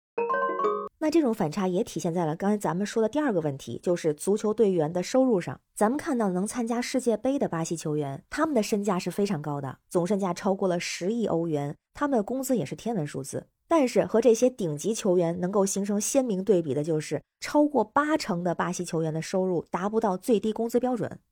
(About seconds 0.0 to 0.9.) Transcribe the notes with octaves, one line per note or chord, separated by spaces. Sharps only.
A#4 A#5
C6
C#5
C6
F#4
C#6
G#4 D#6